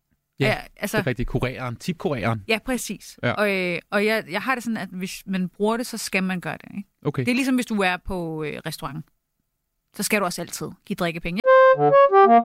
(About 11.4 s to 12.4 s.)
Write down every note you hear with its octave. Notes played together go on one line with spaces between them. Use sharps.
C5
D3
C#5
G4
A#3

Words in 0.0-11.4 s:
Ja, Ja, altså- det er rigtigt. Kureren, tipkureren. Ja, præcis. Ja. Og, øh, og jeg, jeg har det sådan, at hvis man bruger det, så skal man gøre det. Ikke? Okay. Det er ligesom, hvis du er på øh, restaurant. Så skal du også altid give drikkepenge.